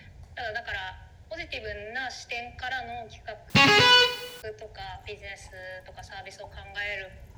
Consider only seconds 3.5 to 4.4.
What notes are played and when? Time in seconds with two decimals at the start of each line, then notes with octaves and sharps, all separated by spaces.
3.56 C#4
3.68 G#4
3.79 B4